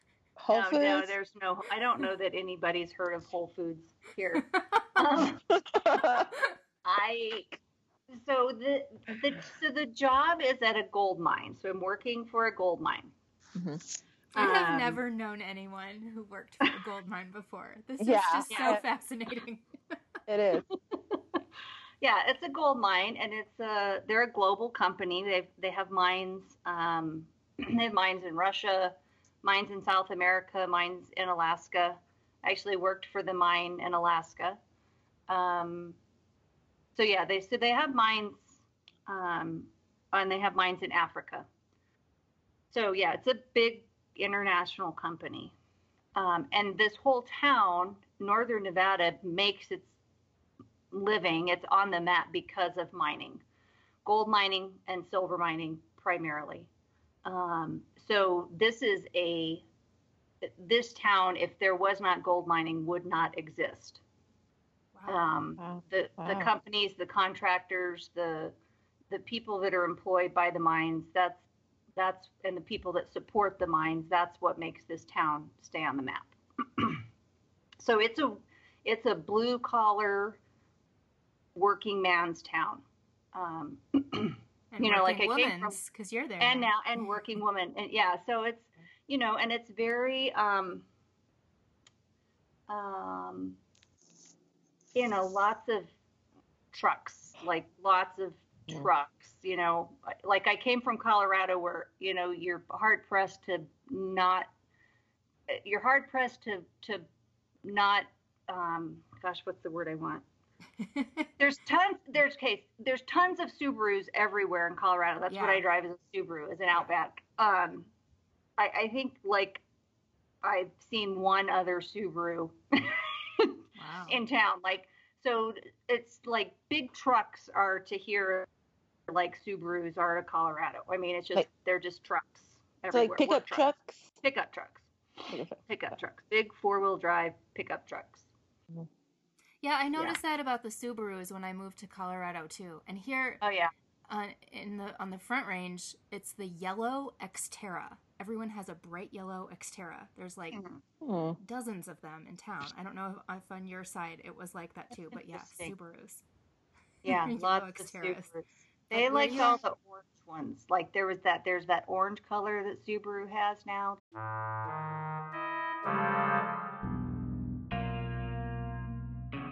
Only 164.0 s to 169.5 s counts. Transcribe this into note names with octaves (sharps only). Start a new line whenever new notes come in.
A2
D#3
E4 D#5
C#3 F3 G3 G#3 G4 A4
B1 E2 G2
B1 A#3 F4
E2 C#3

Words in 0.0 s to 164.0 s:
Whole no, no, there's no. I don't know that anybody's heard of Whole Foods here. Um, I so the the so the job is at a gold mine. So I'm working for a gold mine. Mhm. I have Um, never known anyone who worked for a gold mine before. This is Yeah. just Yeah. so fascinating. It is. Yeah, it's a gold mine, and it's a they're a global company. They they have mines. Um, they have mines in Russia, mines in South America, mines in Alaska. I actually worked for the mine in Alaska. Um, so yeah, they so they have mines, um, and they have mines in Africa. So yeah, it's a big international company, um, and this whole town, Northern Nevada, makes its living. It's on the map because of mining, gold mining and silver mining primarily. Um, so this is a this town, if there was not gold mining, would not exist. Wow. Um, Wow. the the companies, the contractors, the the people that are employed by the mines. That's that's and the people that support the mines. That's what makes this town stay on the map. so it's a it's a blue collar working man's town. Um, and you know, like working I came women's, because you're there. and now and working woman and yeah so it's you know and it's very um um you know lots of trucks like lots of Yeah. trucks you know like i came from colorado where you know you're hard pressed to not you're hard pressed to to not um gosh what's the word i want there's tons there's case there's tons of Subarus everywhere in Colorado. That's what I drive as a Subaru, as an Outback. Um, I, I think like I've seen one other Subaru wow. in town. Like so, it's like big trucks are to here, like Subarus are to Colorado. I mean, it's just Like- they're just trucks everywhere. like pickup trucks. pickup trucks, Pickup trucks. pickup trucks, big four wheel drive pickup trucks. Yeah, I noticed that about the Subarus when I moved to Colorado too. And here Oh yeah, on in the on the front range, it's the yellow Xterra. Everyone has a bright yellow Xterra. There's like Mhm. Hmm. dozens of them in town. I don't know if, if on your side it was like that too, but yeah, Subarus. Yeah, lots of Xterras. Subarus. They like where liked all the orange ones. Like there was that. There's that orange color that Subaru has now.